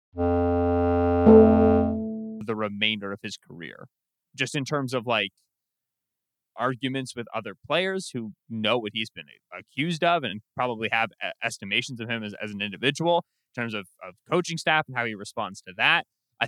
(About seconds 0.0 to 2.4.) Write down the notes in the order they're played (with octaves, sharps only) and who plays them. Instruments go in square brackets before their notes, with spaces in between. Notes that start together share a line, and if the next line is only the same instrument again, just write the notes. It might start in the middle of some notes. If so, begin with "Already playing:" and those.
[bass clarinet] F2
[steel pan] A3 A4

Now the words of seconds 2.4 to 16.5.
the remainder of his career. Just in terms of like arguments with other players who know what he's been accused of and probably have estimations of him as, as an individual in terms of, of coaching staff and how he responds to that. I